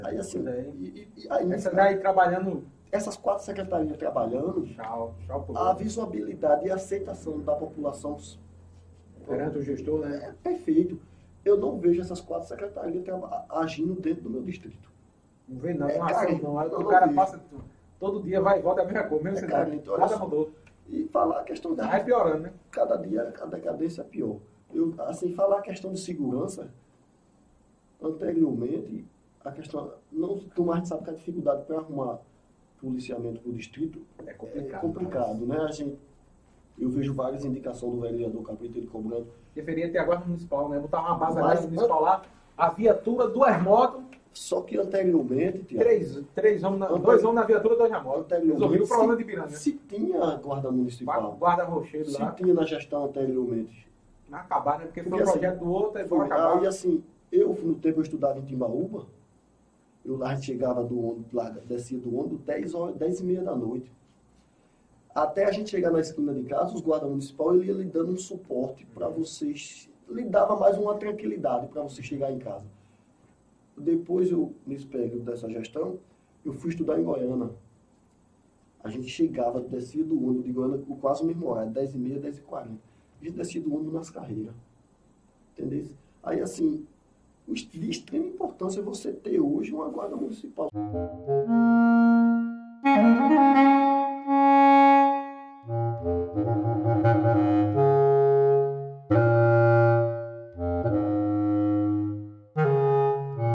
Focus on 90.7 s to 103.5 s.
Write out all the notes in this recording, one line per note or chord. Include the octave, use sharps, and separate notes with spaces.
G#2
F2
C#3
A#3
C#4
G#3
A#3
A#3
C#4
D#4
C#4
C#4
C#4
A#2
F2
G#2
A#2
G#2
A#2
G#2
A#2
G#2
A#2
G#2
A#2
G#2
C#3
G#2
A#2
F2
A#2
G#2
D#3
C#3
A#2